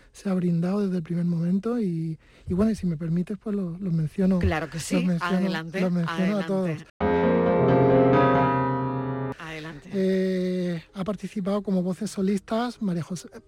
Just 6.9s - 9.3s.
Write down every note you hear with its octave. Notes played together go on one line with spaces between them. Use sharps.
F2 G#3
F3 A#3
F3 G#3
C3
C#3 F3
C4
C#3
C#3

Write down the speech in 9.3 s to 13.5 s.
Adelante. Eh, ha participado como voces solistas María José,